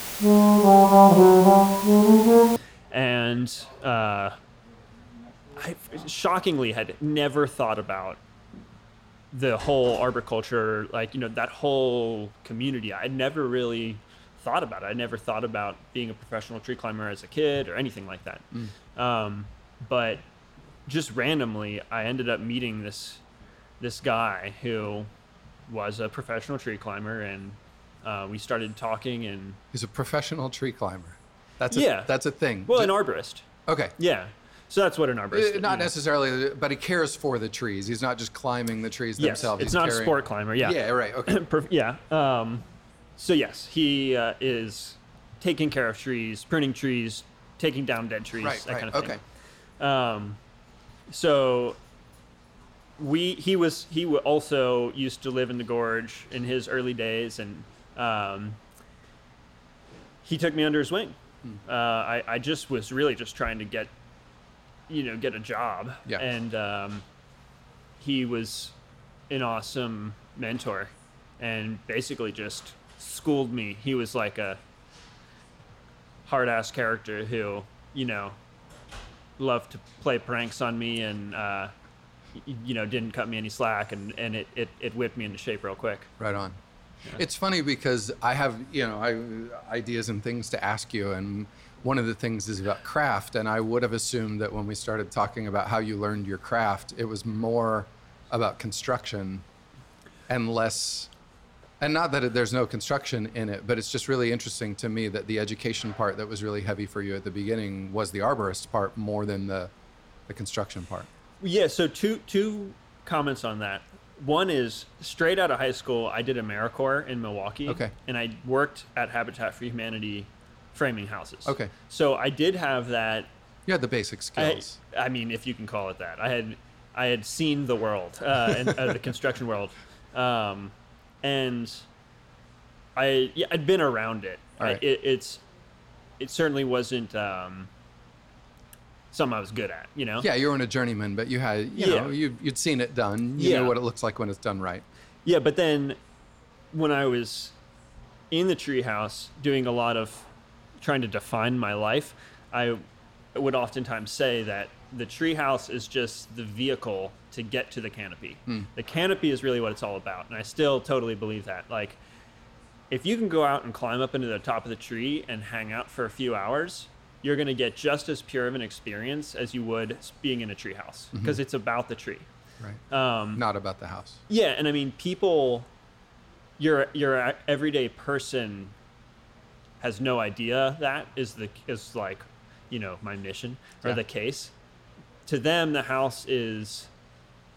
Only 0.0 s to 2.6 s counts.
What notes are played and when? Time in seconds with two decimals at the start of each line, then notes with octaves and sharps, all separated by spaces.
0.20 G#3
0.61 G3
0.88 G3
1.10 F3
1.16 F#3
1.43 G3
1.83 G#3
2.04 A3
2.19 A3
2.25 A#3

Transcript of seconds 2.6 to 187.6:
and uh, I shockingly had never thought about the whole arboriculture, like you know that whole community. I never really thought about it. I never thought about being a professional tree climber as a kid or anything like that. Um, but just randomly, I ended up meeting this this guy who was a professional tree climber, and uh, we started talking. And He's a professional tree climber. That's a, Yeah. that's a thing. well, an arborist. Okay. Yeah. So that's what an arborist. Uh, is, Not necessarily, but he cares for the trees. He's not just climbing the trees Yes, themselves. it's He's not a sport climber. Yeah. Yeah, right. Okay. Yeah. Um, so yes, he uh, is taking care of trees, pruning trees, taking down dead trees, right, that right. kind of okay. thing. Um, so we he was he also used to live in the gorge in his early days, and um, he took me under his wing. Hmm. Uh, I, I just was really just trying to get you know get a job, Yeah. and um, he was an awesome mentor, and basically just schooled me. He was like a hard ass character who you know loved to play pranks on me and uh, you know didn't cut me any slack and, and it, it, it whipped me into shape real quick Right on. It's funny because I have, you know, I, ideas and things to ask you, and one of the things is about craft. And I would have assumed that when we started talking about how you learned your craft, it was more about construction and less. And not that it, there's no construction in it, but it's just really interesting to me that the education part that was really heavy for you at the beginning was the arborist part more than the, the construction part. yeah so two two comments on that one is straight out of high school i did americorps in milwaukee Okay. and i worked at habitat for humanity framing houses Okay. so i did have that You had the basic I, skills. I mean, if you can call it that, I had I had seen the world uh, and uh, the construction world, um, and I yeah I'd been around it. Right. I, it it's it certainly wasn't um, something I was good at. You know. yeah, you weren't a journeyman, but you had, you Yeah. know, you, you'd seen it done. You Yeah. knew what it looks like when it's done right. Yeah, but then when I was in the treehouse doing a lot of trying to define my life, I would oftentimes say that the treehouse is just the vehicle to get to the canopy. Hmm. The canopy is really what it's all about, and I still totally believe that. Like, if you can go out and climb up into the top of the tree and hang out for a few hours, you're going to get just as pure of an experience as you would being in a treehouse because it's about the tree. Right. Um, Not about the house. yeah, and I mean, people, your your everyday person has no idea that is the is like, you know, my mission or Yeah. the case. To them, the house is